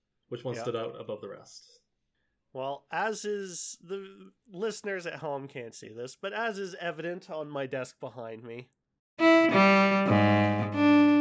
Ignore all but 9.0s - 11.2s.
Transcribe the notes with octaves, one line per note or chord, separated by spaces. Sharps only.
E4
G3
G#2
D4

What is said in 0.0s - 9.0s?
which one Yeah. stood out above the rest? Well, as is the listeners at home can't see this, but as is evident on my desk behind me,